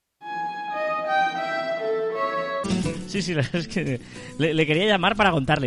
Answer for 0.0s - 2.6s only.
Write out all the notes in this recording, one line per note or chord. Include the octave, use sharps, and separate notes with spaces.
G#5
D#5
G5
E5
A4
C#5 E5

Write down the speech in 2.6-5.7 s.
Sí, sí, la verdad es que le, le quería llamar para contarle.